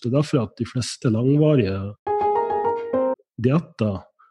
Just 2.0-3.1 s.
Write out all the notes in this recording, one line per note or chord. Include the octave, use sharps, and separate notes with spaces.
G#4 G#5
G#4 G#5
A#4 A#5
G#4 G#5
A#4 A#5
C4 C5